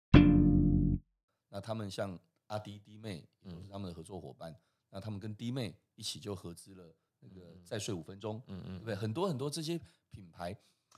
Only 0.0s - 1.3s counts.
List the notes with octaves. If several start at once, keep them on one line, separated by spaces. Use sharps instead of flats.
F#1 F2 F3 D4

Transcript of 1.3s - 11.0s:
那他们像阿迪弟妹也是他们的合作伙伴，嗯、那他们跟弟妹一起就合资了那个再睡五分钟，嗯嗯，对不对？很多很多这些品牌。